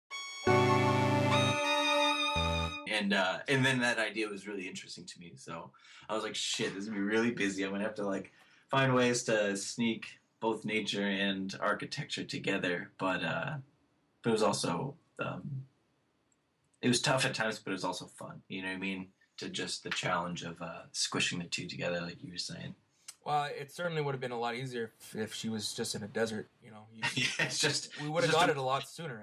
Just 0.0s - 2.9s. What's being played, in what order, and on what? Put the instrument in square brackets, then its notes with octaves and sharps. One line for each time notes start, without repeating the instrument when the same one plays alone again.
[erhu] C#6
[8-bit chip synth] G#2 C3 [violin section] D4 [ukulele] F#4
[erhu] D#6
[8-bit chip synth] A#5
E2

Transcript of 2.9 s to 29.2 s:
And uh, and then that idea was really interesting to me. So I was like, shit, this is gonna be really busy. I'm gonna have to like find ways to sneak both nature and architecture together. But uh, but it was also um, it was tough at times, but it was also fun. You know what I mean? To just the challenge of uh, squishing the two together, like you were saying. Well, it certainly would have been a lot easier if, she was just in a desert. You know, you, yeah, it's just we would have got a- it a lot sooner,